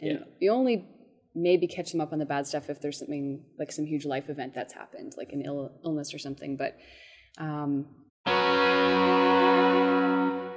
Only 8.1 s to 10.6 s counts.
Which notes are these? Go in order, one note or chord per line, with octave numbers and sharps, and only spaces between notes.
F#3 C#4 F#4 B4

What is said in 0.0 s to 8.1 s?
And Yeah. you only maybe catch them up on the bad stuff if there's something like some huge life event that's happened, like an Ill- illness or something. But um,